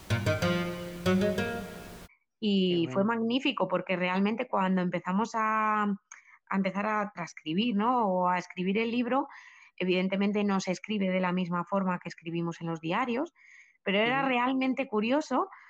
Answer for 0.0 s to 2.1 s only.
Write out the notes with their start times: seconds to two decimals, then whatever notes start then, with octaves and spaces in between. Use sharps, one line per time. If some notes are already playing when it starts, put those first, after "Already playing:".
0.10 A#2
0.26 D#3
0.42 F3
1.06 F#3
1.21 G#3
1.38 A#3